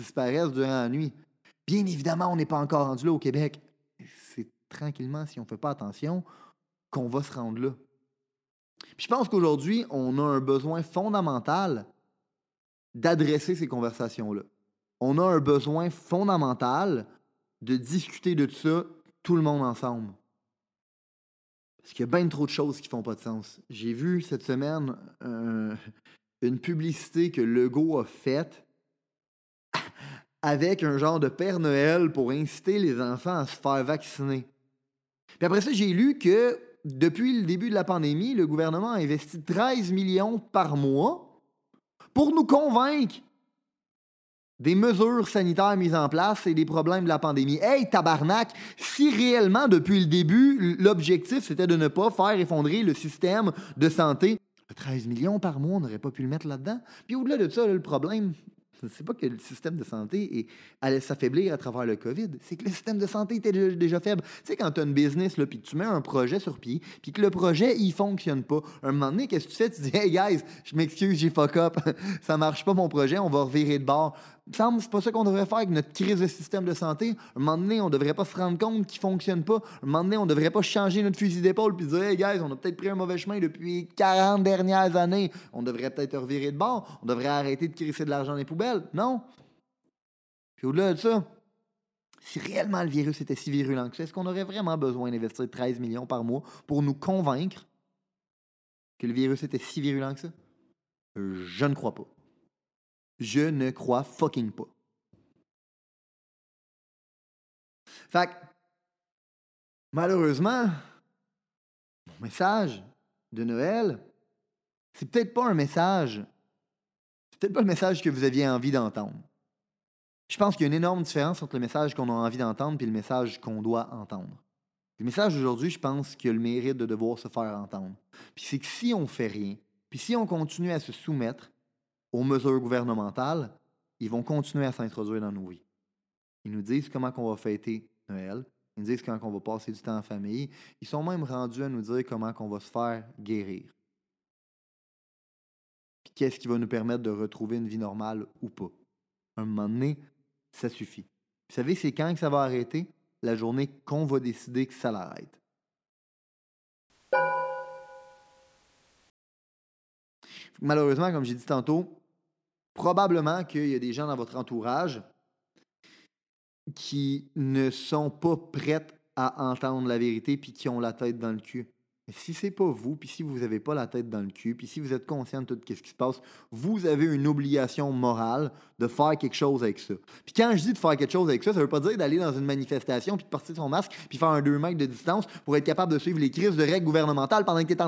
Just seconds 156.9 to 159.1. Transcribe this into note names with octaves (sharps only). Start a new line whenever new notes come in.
C5 G#5 B5